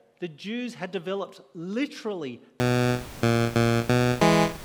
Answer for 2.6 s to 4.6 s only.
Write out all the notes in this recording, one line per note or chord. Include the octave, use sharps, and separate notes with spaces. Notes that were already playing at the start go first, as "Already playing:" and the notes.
Already playing: B2
A#2
A#2
B2
E3 G#3